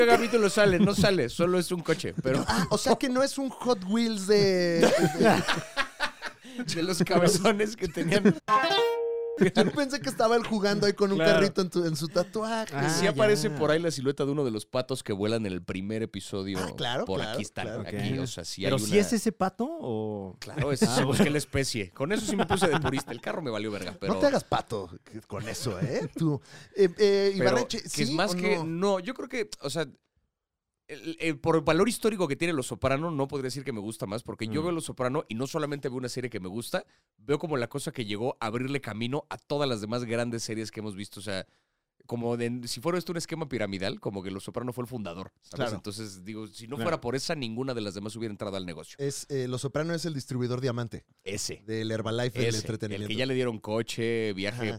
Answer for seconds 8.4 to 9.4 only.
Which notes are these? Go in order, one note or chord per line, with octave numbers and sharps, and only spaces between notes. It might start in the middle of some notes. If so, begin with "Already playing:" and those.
G#3
C4
E4
G4
A#4